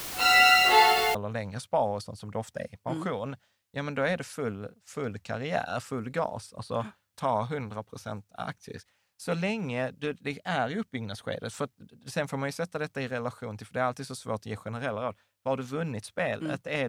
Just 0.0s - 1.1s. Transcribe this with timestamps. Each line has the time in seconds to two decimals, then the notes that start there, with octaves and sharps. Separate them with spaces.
0.18 F#5 E6 F6 B6
0.68 F#4 A4 F5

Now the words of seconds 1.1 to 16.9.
eller längre sparhorisont som det ofta är i pension. Ja, men då är det full, full karriär, full gas. Alltså ta 100 procent aktierisk. Så länge du, det är i uppbyggnadsskedet, för sen får man ju sätta detta i relation till, för det är alltid så svårt att ge generella råd. Har du vunnit spelet? Är